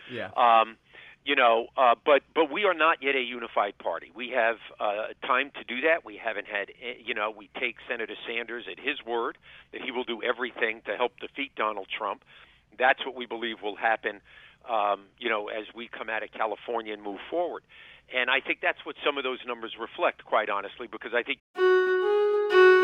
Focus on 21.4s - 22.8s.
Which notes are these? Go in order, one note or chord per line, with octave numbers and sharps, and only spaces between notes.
F#4
G#4
F#4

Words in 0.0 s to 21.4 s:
Yeah. Um, you know, uh, but but we are not yet a unified party. We have uh, time to do that. We haven't had, eh, you know, we take Senator Sanders at his word that he will do everything to help defeat Donald Trump. That's what we believe will happen, um, you know, as we come out of California and move forward. And I think that's what some of those numbers reflect, quite honestly, because I think